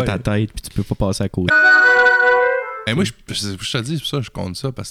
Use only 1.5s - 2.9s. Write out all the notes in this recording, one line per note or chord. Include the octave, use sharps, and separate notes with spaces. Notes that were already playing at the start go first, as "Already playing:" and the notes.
Already playing: D#4 F#6
F#4
B4
F#4
B4
C5
A4